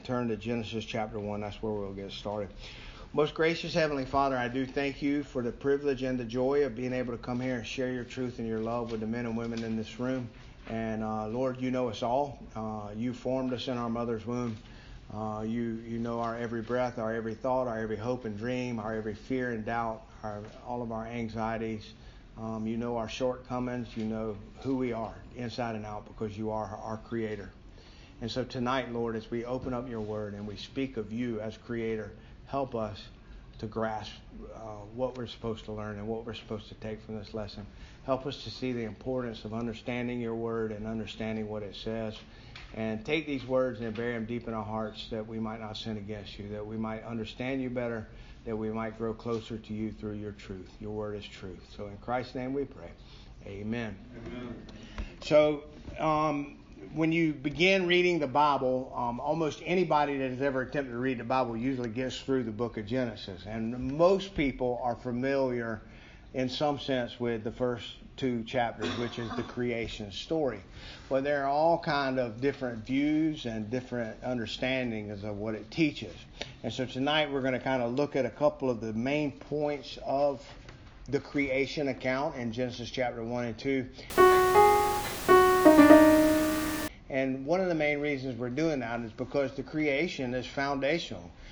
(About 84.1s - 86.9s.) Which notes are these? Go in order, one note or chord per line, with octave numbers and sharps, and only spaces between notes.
F#4
G#4
F#4
D#4
D4
D#4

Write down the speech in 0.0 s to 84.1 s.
turn to Genesis chapter one, that's where we'll get started. Most gracious Heavenly Father, I do thank you for the privilege and the joy of being able to come here and share your truth and your love with the men and women in this room. And uh, Lord, you know us all. Uh, you formed us in our mother's womb. Uh, you you know our every breath, our every thought, our every hope and dream, our every fear and doubt, our, all of our anxieties. Um, you know our shortcomings. You know who we are inside and out because you are our Creator. And so tonight, Lord, as we open up your Word and we speak of you as Creator, help us to grasp uh, what we're supposed to learn and what we're supposed to take from this lesson. Help us to see the importance of understanding your Word and understanding what it says and take these words and bury them deep in our hearts that we might not sin against you, that we might understand you better, that we might grow closer to you through your truth. Your word is truth. So in Christ's name we pray. Amen. Amen. So, um, when you begin reading the Bible, um, almost anybody that has ever attempted to read the Bible usually gets through the book of Genesis. And most people are familiar in some sense with the first two chapters, which is the creation story. But there are all kind of different views and different understandings of what it teaches. And so tonight we're going to kind of look at a couple of the main points of the creation account in Genesis chapter 1 and 2.